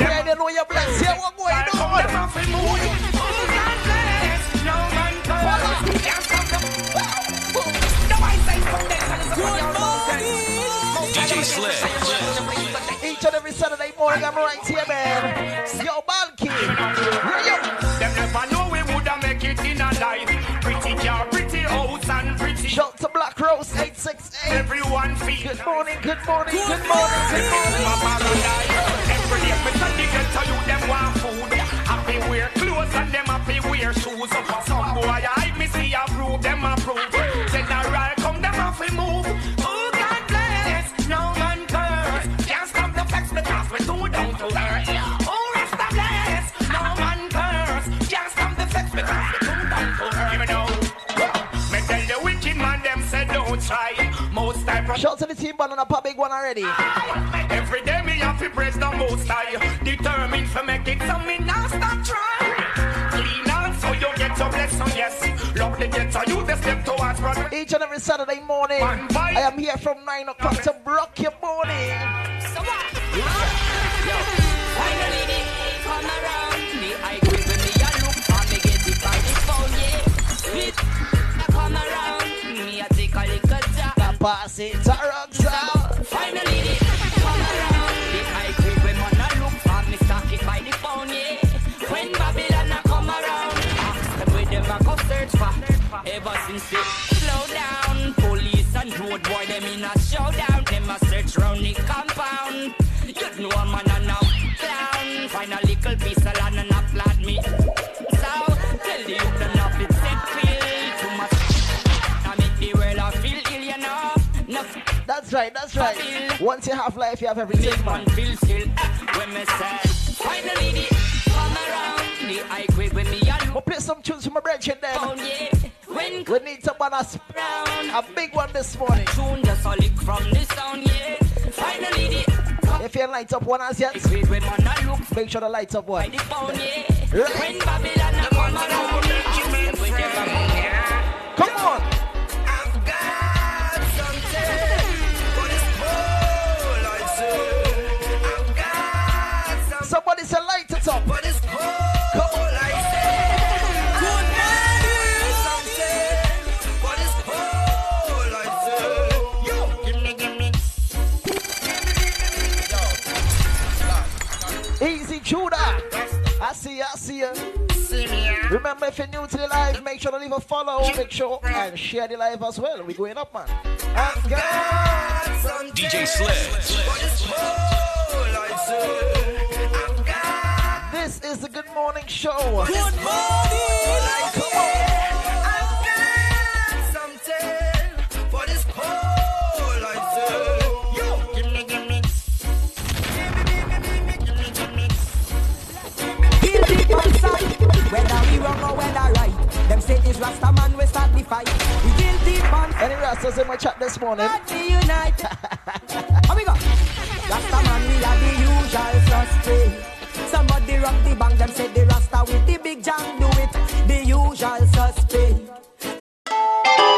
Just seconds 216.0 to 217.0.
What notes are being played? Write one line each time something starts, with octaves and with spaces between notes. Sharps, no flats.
A4 E5
C5 G5 A5 D6
G4 G#4 C5 D5 G#5 B5